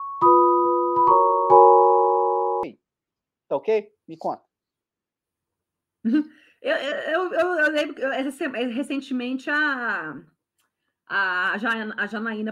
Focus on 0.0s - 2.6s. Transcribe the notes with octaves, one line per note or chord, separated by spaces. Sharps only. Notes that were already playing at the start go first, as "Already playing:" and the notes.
Already playing: C#6
F4 B4 B5 D#6
F4 B4
B5
F#4 A#4 C#5 A#5 C#6
F#4 A#4 C#5 G#5 B5